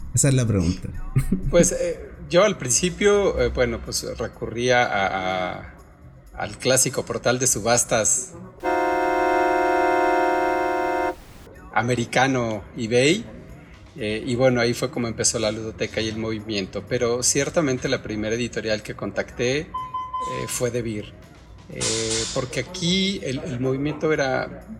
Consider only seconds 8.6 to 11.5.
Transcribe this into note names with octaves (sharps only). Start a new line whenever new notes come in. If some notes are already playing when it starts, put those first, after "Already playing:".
D#4 F4 F#4 C5